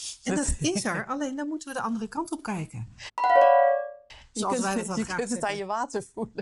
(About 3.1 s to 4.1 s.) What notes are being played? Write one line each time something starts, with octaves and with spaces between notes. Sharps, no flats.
B5
F#5
F5
C#5
D5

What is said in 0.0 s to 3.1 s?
En dat is er, alleen dan moeten we de andere kant op kijken.